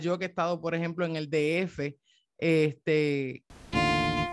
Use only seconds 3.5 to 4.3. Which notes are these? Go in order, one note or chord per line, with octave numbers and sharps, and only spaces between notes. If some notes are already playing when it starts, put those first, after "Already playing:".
A1 D#2 D3 F4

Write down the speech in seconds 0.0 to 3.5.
Yo que he estado, por ejemplo, en el DF, este,